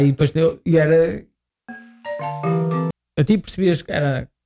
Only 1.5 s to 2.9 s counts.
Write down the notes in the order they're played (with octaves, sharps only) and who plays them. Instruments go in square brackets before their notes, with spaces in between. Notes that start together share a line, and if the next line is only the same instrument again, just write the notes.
[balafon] A#3
D5 A#5
D3 F5 A5
[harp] E3 A#3 [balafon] F#3 G4 F5
[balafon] C4 D6 [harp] A4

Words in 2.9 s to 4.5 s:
A ti percebias que era